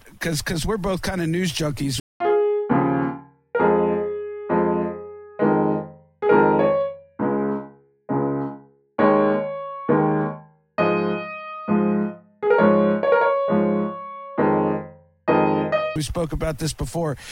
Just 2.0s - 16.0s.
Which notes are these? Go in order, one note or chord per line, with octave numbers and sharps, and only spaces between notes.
F4
G#4
D#2 C#3 F3
A#4
F2 F3 G#3 G#4
F2 F3 G#3
F2 D#3 G#3
G#4
F2 D#3 G#3 A#4
C#5
C#2 C#3 G#3
C#2 C#3 G#3
D#2 D#3 G#3 C#5
D#2 D#3 G#3
G#2 F3 G#3 D#5
G#2 F3 G#3
G#4
A#4
G#2 F3 G#3 C#5
C#5
A#4
C#5
G#2 F3 G#3
F2 D#3 G#3
F2 D#3 G#3 D#5
D#5